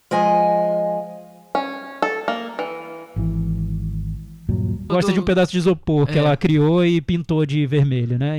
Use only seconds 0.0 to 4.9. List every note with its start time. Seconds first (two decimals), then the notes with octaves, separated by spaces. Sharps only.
0.11 F3 G#3 D#5 G#5
1.55 C#4
2.02 A4
2.28 A#3
2.59 E3
3.16 G#1 E3
4.49 D#1 G2 A#2 F#3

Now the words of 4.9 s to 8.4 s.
gosta do- de um pedaço de isopor que É. ela criou e pintou de vermelho, né?